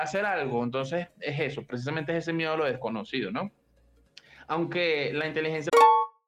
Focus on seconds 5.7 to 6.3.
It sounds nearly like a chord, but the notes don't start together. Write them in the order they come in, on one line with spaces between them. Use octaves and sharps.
A#4 C#6 A5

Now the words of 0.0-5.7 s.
hacer algo. Entonces es eso, precisamente es ese miedo a lo desconocido, ¿no? Aunque la inteligencia